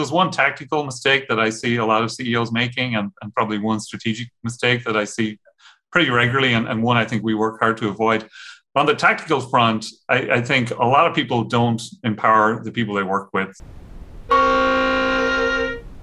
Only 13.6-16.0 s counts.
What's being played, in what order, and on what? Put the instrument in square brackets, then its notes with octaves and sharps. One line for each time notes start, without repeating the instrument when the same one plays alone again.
[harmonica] C4 A#4 [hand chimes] C#6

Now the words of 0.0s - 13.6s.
there's one tactical mistake that I see a lot of CEOs making, and, and probably one strategic mistake that I see pretty regularly, and, and one I think we work hard to avoid. On the tactical front, I, I, think a lot of people don't empower the people they work with.